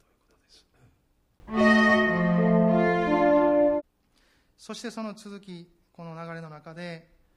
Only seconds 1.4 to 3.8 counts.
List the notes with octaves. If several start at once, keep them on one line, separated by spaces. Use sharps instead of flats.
A3 F#4 D#5
F3
A3
F4
D4